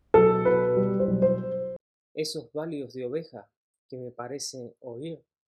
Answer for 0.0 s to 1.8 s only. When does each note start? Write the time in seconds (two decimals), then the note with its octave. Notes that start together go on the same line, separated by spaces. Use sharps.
0.14 B1 A4
0.45 B2 B4
0.76 G3
1.00 C5
1.07 B1
1.22 C5